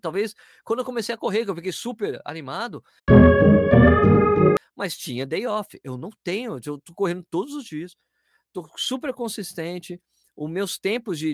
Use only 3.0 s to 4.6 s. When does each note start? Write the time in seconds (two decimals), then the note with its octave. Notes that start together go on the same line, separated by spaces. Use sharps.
3.08 E2 B2 G#3 C#5
3.40 F#2 D#3 G#3
3.71 E2 B2 G3 A#3 D5
3.87 G#4
4.03 G2 D#3 G3 A#3
4.36 D#3 F#3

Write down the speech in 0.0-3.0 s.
Talvez quando eu comecei a correr, que eu fiquei super animado,